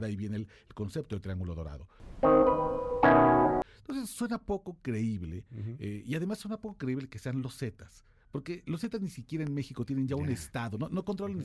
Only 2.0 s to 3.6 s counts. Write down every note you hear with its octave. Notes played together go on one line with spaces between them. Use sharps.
D#3 C4
B4
B2 D#3 C#4 E4 F#4